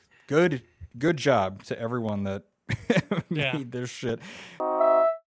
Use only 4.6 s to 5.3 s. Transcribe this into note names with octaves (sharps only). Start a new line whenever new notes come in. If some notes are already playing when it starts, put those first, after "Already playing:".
Already playing: C4 D#4 F#4
E5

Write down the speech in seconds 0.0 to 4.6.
good, good job to everyone that Yeah. made this shit.